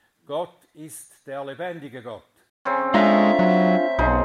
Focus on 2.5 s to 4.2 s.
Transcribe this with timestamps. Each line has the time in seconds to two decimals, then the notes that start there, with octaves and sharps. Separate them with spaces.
2.65 C#3 C4 C#4
2.94 G#3 A3 D4 F4 E5 A#5
3.39 F#3
3.99 B1 C#3 F3 D#4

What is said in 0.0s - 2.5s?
Gott ist der lebendige Gott?